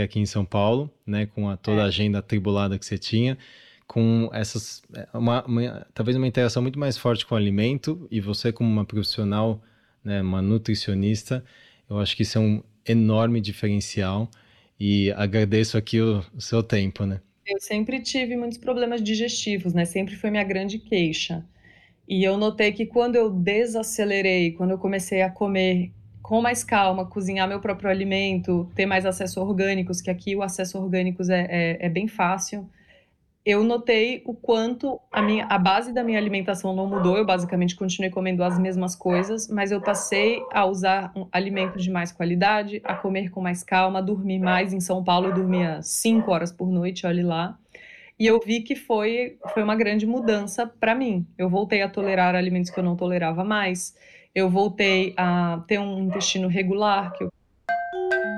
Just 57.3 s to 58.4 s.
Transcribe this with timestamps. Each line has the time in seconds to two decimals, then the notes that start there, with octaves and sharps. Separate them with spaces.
57.69 F5 G6
57.93 F#4 G5
58.11 E5 G6
58.24 G#3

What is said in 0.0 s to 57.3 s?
aqui em São Paulo, né? Com a, toda a é. agenda atribulada que você tinha com essas uma, uma, talvez uma interação muito mais forte com o alimento e você como uma profissional, né, uma nutricionista, eu acho que isso é um enorme diferencial e agradeço aqui o, o seu tempo, né? Eu sempre tive muitos problemas digestivos, né? Sempre foi minha grande queixa. E eu notei que quando eu desacelerei, quando eu comecei a comer com mais calma, cozinhar meu próprio alimento, ter mais acesso a orgânicos, que aqui o acesso a orgânicos é, é, é bem fácil eu notei o quanto a, minha, a base da minha alimentação não mudou. Eu basicamente continuei comendo as mesmas coisas, mas eu passei a usar um, alimentos de mais qualidade, a comer com mais calma, a dormir mais. Em São Paulo eu dormia 5 horas por noite, olhe lá. E eu vi que foi, foi uma grande mudança para mim. Eu voltei a tolerar alimentos que eu não tolerava mais. Eu voltei a ter um intestino regular, que eu